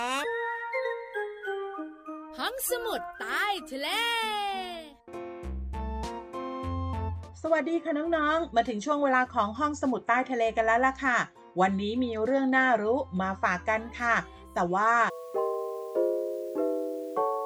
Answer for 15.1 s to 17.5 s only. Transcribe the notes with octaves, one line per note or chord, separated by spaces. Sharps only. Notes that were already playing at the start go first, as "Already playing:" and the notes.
Already playing: B4 E5 C#6
G4 A#4 D#5 G5 C6
F4 G#4 C5 D#5
D#4 G4 B4 E5
A4 C#5 F#5 A5 C#6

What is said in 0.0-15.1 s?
บห้องสมุดใต้ทะเลสวัสดีค่ะน้องๆ มาถึงช่วงเวลาของห้องสมุดใต้ทะเลกันแล้วล่ะค่ะวันนี้มีเรื่องน่ารู้มาฝากกันค่ะแต่ว่า